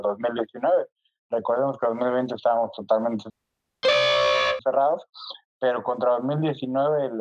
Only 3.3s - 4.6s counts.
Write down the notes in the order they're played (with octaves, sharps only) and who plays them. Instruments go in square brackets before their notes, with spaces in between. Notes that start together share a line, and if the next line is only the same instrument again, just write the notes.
[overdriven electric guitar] C5 D5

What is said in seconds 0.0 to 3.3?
2019. Recordemos que en 2020 estábamos totalmente